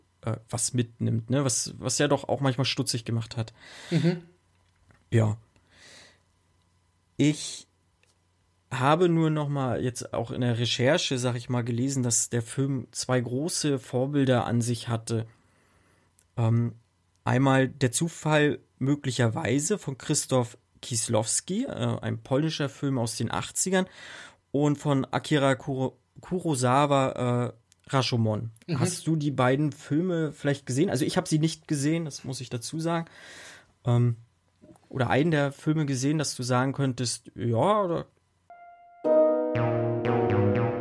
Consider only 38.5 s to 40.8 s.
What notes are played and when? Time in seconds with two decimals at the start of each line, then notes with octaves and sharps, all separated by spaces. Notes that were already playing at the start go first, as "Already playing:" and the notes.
Already playing: F5
39.04 B3 D#4 A#4 D#5
39.55 A#2
40.05 A#2 B3 F#4 A#4
40.30 G#2
40.55 A#2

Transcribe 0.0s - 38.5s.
äh, was mitnimmt, ne? Was, was ja doch auch manchmal stutzig gemacht hat. Mhm. Ja. Ich habe nur noch mal jetzt auch in der Recherche, sag ich mal, gelesen, dass der Film zwei große Vorbilder an sich hatte. Ähm, einmal der Zufall möglicherweise von Christoph Kieslowski, äh, ein polnischer Film aus den 80ern, und von Akira Kuro Kurosawa äh, Rashomon. Mhm. Hast du die beiden Filme vielleicht gesehen? Also ich habe sie nicht gesehen, das muss ich dazu sagen. Ähm, oder einen der Filme gesehen, dass du sagen könntest, ja, oder